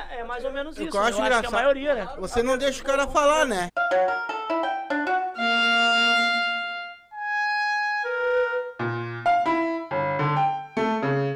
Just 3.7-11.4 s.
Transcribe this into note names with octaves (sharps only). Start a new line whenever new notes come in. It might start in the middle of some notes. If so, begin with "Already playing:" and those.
F5
F#3
A#4
A4
E4
G5
D4
F#4
A#3 F5
G#5
A#4 B4
A#2
F5
E4
G1
D3
G5
A3
C#3